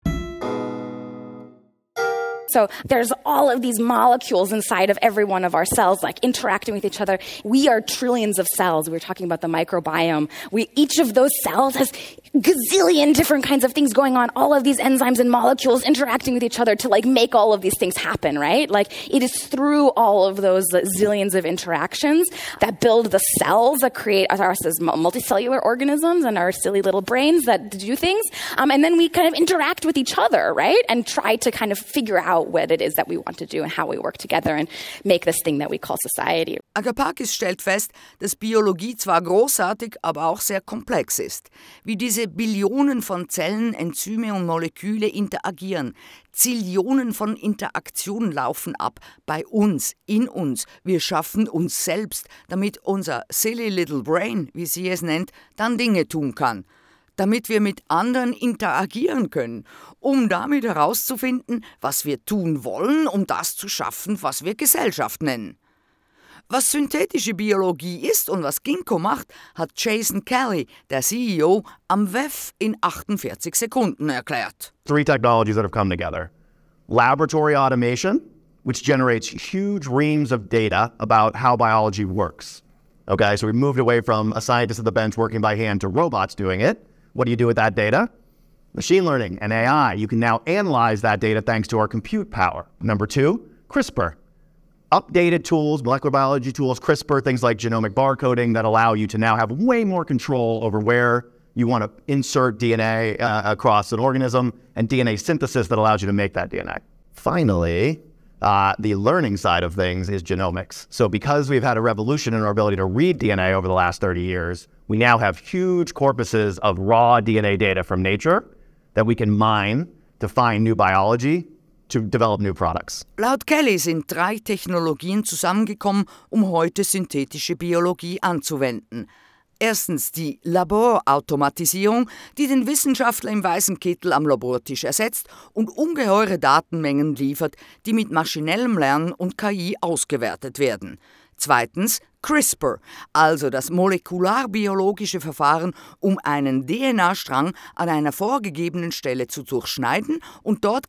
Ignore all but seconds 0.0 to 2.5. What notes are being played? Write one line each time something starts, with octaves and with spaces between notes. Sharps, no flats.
F4 E5
G#2 B2 G#3
G4 A#4 F5